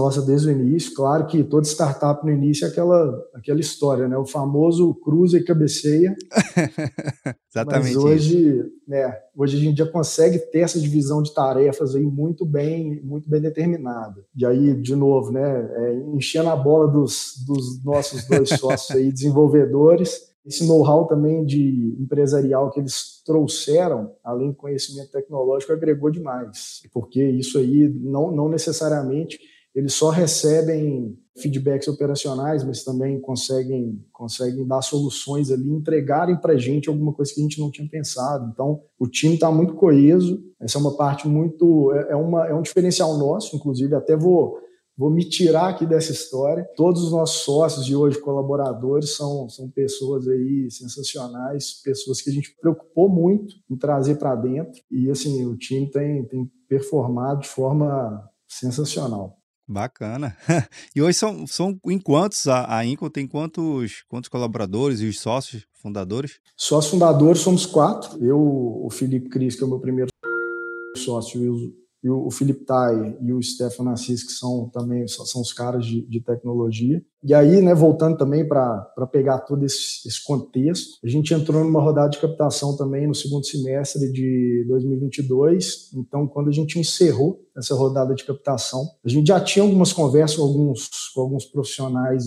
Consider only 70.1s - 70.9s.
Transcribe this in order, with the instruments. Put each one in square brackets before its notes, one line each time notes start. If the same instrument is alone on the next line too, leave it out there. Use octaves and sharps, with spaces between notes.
[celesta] F4 A#4 F6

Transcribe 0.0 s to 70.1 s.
nossa desde o início. Claro que toda startup no início é aquela, aquela história, né? O famoso cruza e cabeceia. exatamente. Mas hoje, né, hoje a gente já consegue ter essa divisão de tarefas aí muito bem, muito bem determinada. E aí, de novo, né, é, enchendo a bola dos, dos nossos dois sócios aí, desenvolvedores esse know-how também de empresarial que eles trouxeram, além do conhecimento tecnológico, agregou demais, porque isso aí não, não necessariamente eles só recebem feedbacks operacionais, mas também conseguem, conseguem dar soluções ali, entregarem para a gente alguma coisa que a gente não tinha pensado. Então, o time está muito coeso, essa é uma parte muito, é, é, uma, é um diferencial nosso, inclusive, até vou vou me tirar aqui dessa história. Todos os nossos sócios de hoje, colaboradores, são, são pessoas aí sensacionais, pessoas que a gente preocupou muito em trazer para dentro. E assim, o time tem, tem performado de forma sensacional. Bacana. E hoje são, são em quantos? A, a Inco tem quantos, quantos colaboradores e os sócios fundadores? Sócios fundadores somos quatro. Eu, o Felipe Cris, que é o meu primeiro